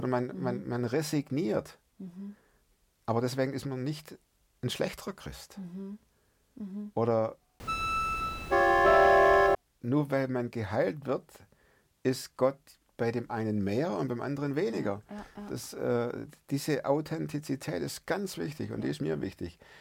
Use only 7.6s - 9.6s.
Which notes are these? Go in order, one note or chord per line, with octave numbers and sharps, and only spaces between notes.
E6
F4 G4 C#5
G3 E5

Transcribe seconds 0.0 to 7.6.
Oder man, mhm. man, man resigniert. Mhm. Aber deswegen ist man nicht ein schlechterer Christ. Mhm. Mhm. Oder